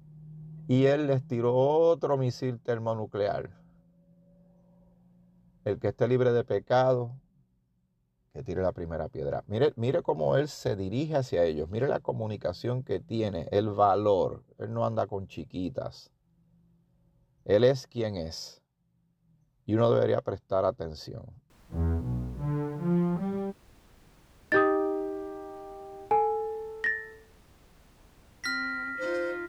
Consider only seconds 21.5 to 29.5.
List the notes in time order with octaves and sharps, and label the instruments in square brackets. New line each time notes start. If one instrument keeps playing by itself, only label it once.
[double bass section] E2
B1
D3
F3
G3
[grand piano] D#4 G4 [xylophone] D#6 G6 A6
[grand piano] A4 [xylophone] G#5
[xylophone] A6 A#6
[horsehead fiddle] C4 [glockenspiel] F6 A#6 B6
[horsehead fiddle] D#4 F4 [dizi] C5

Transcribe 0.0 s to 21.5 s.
Y él les tiró otro misil termonuclear. El que esté libre de pecado, que tire la primera piedra. Mire, mire cómo él se dirige hacia ellos. Mire la comunicación que tiene, el valor. Él no anda con chiquitas. Él es quien es. Y uno debería prestar atención.